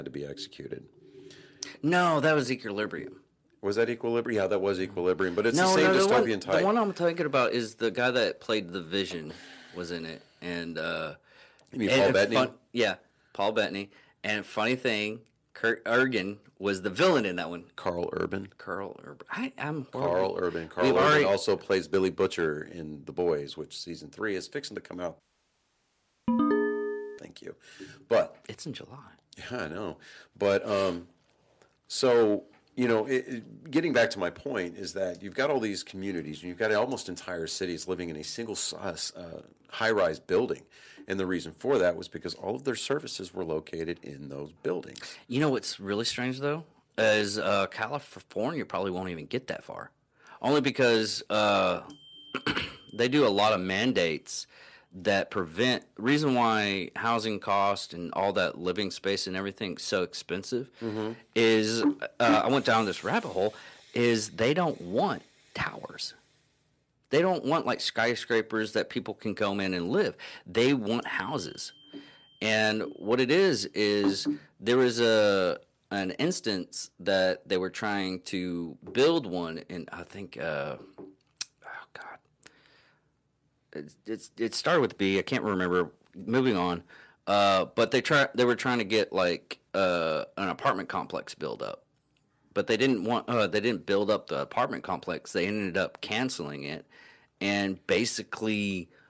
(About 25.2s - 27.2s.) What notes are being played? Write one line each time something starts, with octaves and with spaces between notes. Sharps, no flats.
A#3
D4
G#4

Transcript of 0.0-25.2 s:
to be executed. no, that was Equilibrium. Was that Equilibrium? Yeah, that was Equilibrium, but it's No, the same no, the dystopian one, type. the one I'm talking about is the guy that played the Vision was in it, and uh, you mean and Paul Bettany? fun- yeah, Paul Bettany. And funny thing, Kurt Ergen was the villain in that one. Karl Urban. Karl Urban. I, I'm Karl. Urban. Karl We've Urban already- also plays Billy Butcher in The Boys, which season three is fixing to come out.